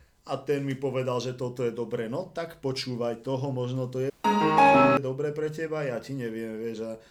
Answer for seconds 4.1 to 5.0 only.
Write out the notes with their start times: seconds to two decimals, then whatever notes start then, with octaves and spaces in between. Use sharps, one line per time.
4.24 G#3 A#5
4.41 D#3
4.57 C#4 G#5
4.74 C3